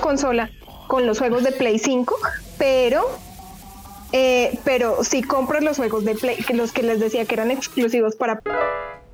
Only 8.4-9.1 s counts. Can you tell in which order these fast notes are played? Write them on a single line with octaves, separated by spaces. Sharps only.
G#4 F5 B4 E5 D5